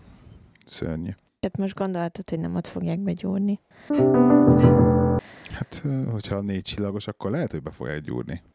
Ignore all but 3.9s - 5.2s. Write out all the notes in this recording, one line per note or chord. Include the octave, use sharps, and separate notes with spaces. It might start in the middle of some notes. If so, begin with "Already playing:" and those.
Already playing: D4
C3
B3
D4
F1
F1
F1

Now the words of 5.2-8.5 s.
Hát, hogyha négy csillagos, akkor lehet, hogy be fogják gyúrni.